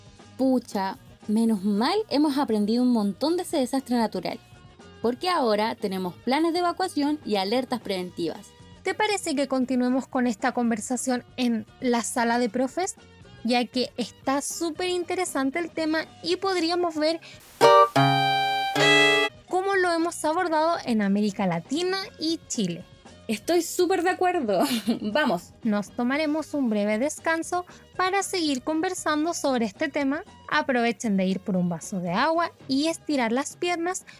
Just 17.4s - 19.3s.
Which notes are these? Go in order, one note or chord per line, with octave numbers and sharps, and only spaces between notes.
G4 A#4 D5
C#3 G5
D3 G#4 E5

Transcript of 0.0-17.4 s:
Pucha, menos mal hemos aprendido un montón de ese desastre natural, porque ahora tenemos planes de evacuación y alertas preventivas. ¿Te parece que continuemos con esta conversación en la sala de profes? Ya que está súper interesante el tema y podríamos ver